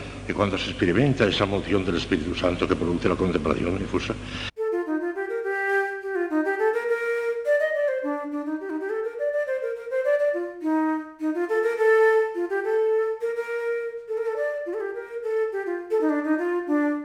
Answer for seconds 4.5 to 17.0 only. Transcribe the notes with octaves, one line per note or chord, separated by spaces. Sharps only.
A4
F4
D#4
F4
G4
A#4
G4
G4
F4
D#4
G4
A4
A#4
A#4
D5
D#5
D5
C5
D4
D4
D#4
G4
D#4
G4
A4
A#4
D5
D5
C5
A#4
A#4
C5
D5
D5
F4
D#4
D#4
F4
A4
A#4
A4
F4
G4
A4
A#4
A#4
A4
A#4
A4
D5
F4
A4
G4
A#4
A4
G4
F4
A4
D#4
D4
D#4
F4
D4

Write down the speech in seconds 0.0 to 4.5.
que cuando se experimenta esa moción del Espíritu Santo que produce la contemplación difusa,